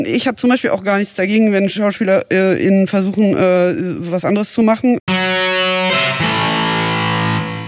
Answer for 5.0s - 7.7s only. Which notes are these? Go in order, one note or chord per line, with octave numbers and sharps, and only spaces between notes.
F#3
C5 E5
E3 A3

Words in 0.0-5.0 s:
Und ich habe zum Beispiel auch gar nichts dagegen, wenn Schauspieler äh, in versuchen, äh, was anderes zu machen.